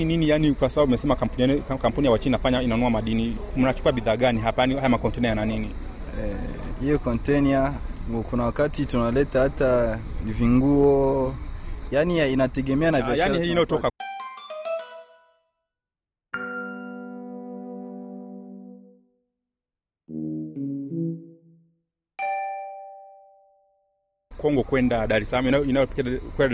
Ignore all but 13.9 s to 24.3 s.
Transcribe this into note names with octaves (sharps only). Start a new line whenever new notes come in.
G5
C6
D6
D#5
E5
B4
G3 B3 F6
D#2
C#3
E3
D5 G5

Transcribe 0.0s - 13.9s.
nini? Yani kwa sababu umesema kampuni, kampuni ya Wachina fanya inanunua madini, mnachukua bidhaa gani hapa? Haya makontena yana nini? hiyo e, kontena kuna wakati tunaleta hata vinguo yani inategemea na biashara. Yani hii inayotoka